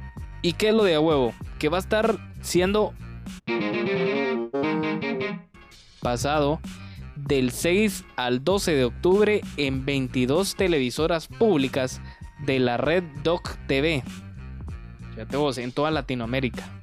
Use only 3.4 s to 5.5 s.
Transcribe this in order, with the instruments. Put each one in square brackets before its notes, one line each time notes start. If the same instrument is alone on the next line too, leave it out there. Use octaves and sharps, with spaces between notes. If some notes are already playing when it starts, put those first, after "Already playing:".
[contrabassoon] A#2 [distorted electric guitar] A#3
[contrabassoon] G#2 [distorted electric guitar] G#3
[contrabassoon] A#2 [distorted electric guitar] G#3
[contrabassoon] C3 [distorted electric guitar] G3
[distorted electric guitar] F3
[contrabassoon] C3
[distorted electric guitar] G#3
[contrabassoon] C#3 [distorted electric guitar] A#3
[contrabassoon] C3
A#2
C#3
[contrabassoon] D#3 [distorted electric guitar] G#3
[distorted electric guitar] G#3
[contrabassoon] C#3 [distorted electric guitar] A#3
[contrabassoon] C3
[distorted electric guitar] G#3